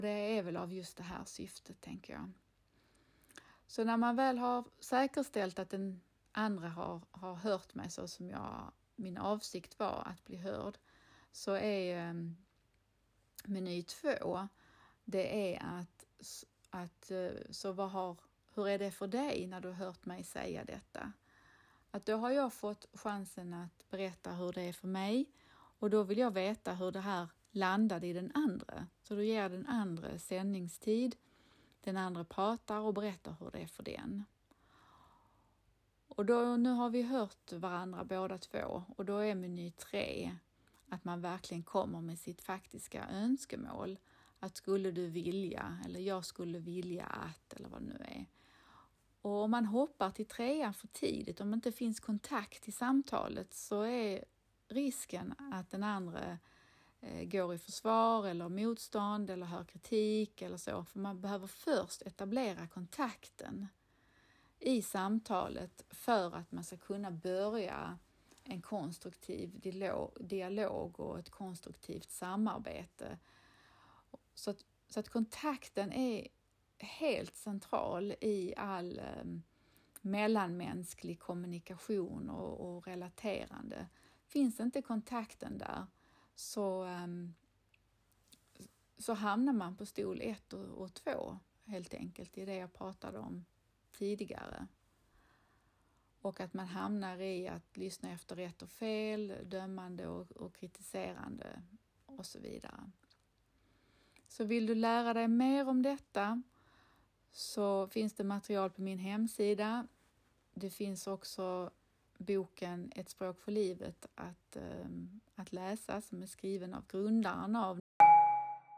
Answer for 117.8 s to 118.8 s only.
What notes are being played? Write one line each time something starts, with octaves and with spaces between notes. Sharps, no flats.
G#5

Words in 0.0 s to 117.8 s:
det är väl av just det här syftet, tänker jag. Så när man väl har säkerställt att den andra har, har hört mig så som jag, min avsikt var att bli hörd, så är eh, meny två, det är att, att eh, så vad har, hur är det för dig när du har hört mig säga detta? Att då har jag fått chansen att berätta hur det är för mig och då vill jag veta hur det här landade i den andra. Så då ger den andra sändningstid. Den andra pratar och berättar hur det är för den. Och då, nu har vi hört varandra båda två och då är meny tre att man verkligen kommer med sitt faktiska önskemål. Att skulle du vilja, eller jag skulle vilja att, eller vad det nu är. Och om man hoppar till trean för tidigt, om det inte finns kontakt i samtalet, så är risken att den andra eh, går i försvar eller motstånd eller hör kritik eller så, för man behöver först etablera kontakten i samtalet för att man ska kunna börja en konstruktiv dialog och ett konstruktivt samarbete. Så att, så att kontakten är helt central i all eh, mellanmänsklig kommunikation och, och, relaterande. Finns inte kontakten där så, ehm, så hamnar man på stol ett och, två helt enkelt i det jag pratade om tidigare. Och att man hamnar i att lyssna efter rätt och fel, dömande och, och kritiserande och så vidare. Så vill du lära dig mer om detta så finns det material på min hemsida. Det finns också boken Ett språk för livet att, ehm, att läsa som är skriven av grundaren av